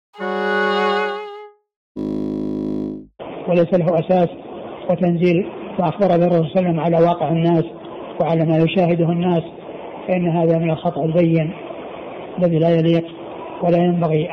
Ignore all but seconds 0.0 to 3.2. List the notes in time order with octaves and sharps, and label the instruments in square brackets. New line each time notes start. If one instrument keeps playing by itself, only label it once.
[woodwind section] F#3 G3 F#4 [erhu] G#4
[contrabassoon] G#1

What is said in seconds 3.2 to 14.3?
وليس له أساس وتنزيل ما أخبر به الرسول صلى الله عليه وسلم على واقع الناس وعلى ما يشاهده الناس فإن هذا من الخطأ البين الذي لا يليق ولا ينبغي